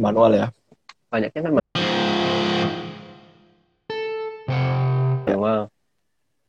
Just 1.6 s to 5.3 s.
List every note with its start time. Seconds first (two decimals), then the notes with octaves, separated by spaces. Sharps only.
1.76 G#2 F3
3.90 A4
4.48 C3 C5 F#5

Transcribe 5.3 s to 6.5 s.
manual.